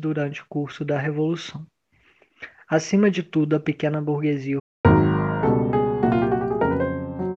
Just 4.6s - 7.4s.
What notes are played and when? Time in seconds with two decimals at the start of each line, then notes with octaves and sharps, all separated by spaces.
4.85 G#1 G#2 D#3 F#3 A#4
5.43 C#2 B2 G3 A4
5.73 G#4
6.02 C2 A#2 F#3 F#4
6.12 F4
6.22 G4
6.32 F#4
6.41 G4
6.50 G#4
6.61 F2 C#3 F#3 A#4
6.71 B4
6.80 C5
7.19 F#3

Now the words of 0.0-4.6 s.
durante o curso da Revolução. Acima de tudo, a pequena burguesia